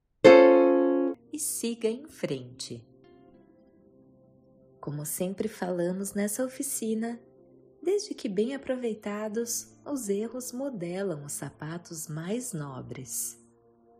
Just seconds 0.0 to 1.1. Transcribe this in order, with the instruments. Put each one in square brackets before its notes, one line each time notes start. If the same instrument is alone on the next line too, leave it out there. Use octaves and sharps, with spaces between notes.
[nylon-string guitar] C#4 F4 A4 C5